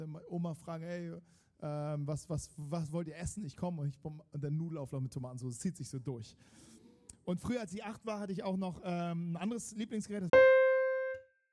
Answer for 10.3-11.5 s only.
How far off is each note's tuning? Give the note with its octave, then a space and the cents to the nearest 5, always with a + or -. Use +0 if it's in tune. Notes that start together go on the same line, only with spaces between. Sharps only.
C5 +0